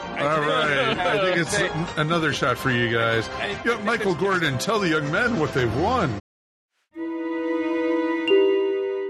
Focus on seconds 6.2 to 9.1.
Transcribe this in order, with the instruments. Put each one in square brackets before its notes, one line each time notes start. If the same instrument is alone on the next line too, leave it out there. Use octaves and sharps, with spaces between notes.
[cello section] D#4 B4 [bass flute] E4
[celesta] G4 F7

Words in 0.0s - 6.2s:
All right. I think it's another shot for you guys. Yeah, Michael Gordon, tell the young men what they've won.